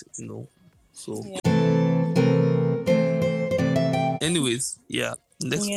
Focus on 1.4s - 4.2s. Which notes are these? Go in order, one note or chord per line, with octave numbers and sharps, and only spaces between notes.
C3 E3 A3 C4 A4
C3 E3 A3 C4 A#4
C3 E3 A3 C4 C5
C5
C5
C3 E3 A3 C4 D5
E5
G5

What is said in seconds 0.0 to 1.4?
You know. So, Yeah.